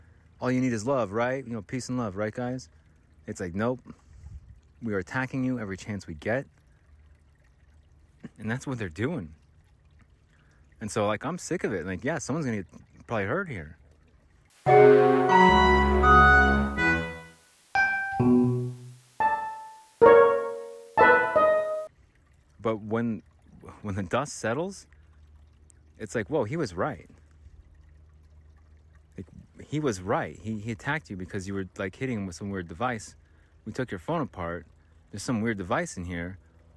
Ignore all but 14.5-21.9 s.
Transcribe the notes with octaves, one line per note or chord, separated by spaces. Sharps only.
C3 F#4 G#4 D#5 F#5
F#3 A#5 B5 C#6
C#2
F#5 D#6
E2 B4
G5
B2
A5
A#4 C#5
B4 E5 A5
D#5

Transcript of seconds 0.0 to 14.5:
all you need is love, right? You know, peace and love, right, guys? It's like, nope. We are attacking you every chance we get. And that's what they're doing. And so like I'm sick of it. Like yeah, someone's gonna get probably hurt here.